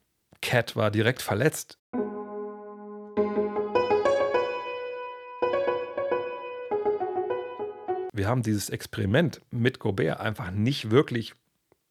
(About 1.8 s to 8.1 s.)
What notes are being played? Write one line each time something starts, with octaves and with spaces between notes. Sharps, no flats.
B3
G#3
G#3
G#3
G#4
B4
G#4
C#5
C#5
B4
B4
C#5
B4
C#5
B4
G#4
G#4
F#4
F#4
B4
G#4
F#4